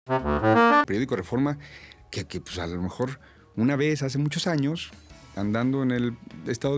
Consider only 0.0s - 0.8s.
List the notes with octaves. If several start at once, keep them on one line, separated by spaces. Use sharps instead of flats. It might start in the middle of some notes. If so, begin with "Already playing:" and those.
C3
D2
A2
A#3
D4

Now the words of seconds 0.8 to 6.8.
periódico Reforma que, que pues a lo mejor una vez, hace muchos años, andando en el Estado